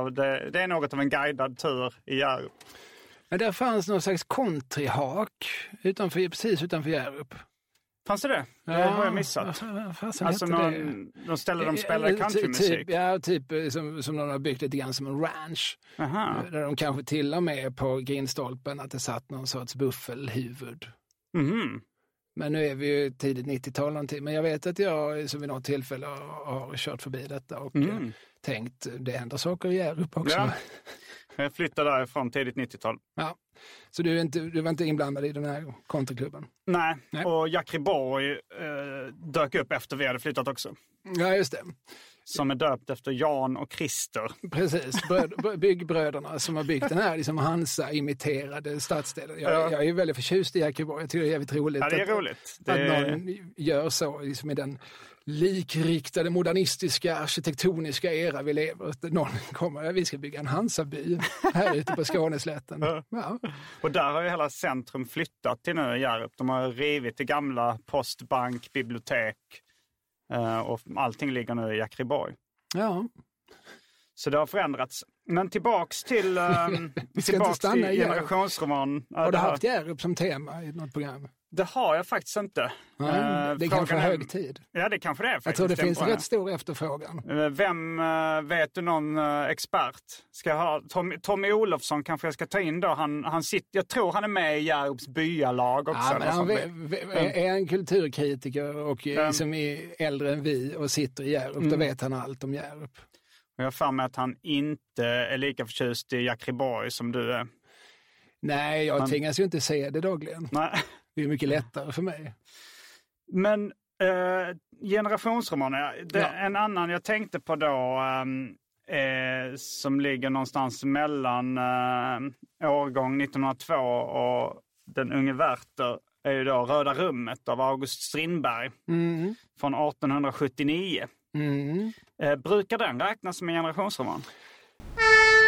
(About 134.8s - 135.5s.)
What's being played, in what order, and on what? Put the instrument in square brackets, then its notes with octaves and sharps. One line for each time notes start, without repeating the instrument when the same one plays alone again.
[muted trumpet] A4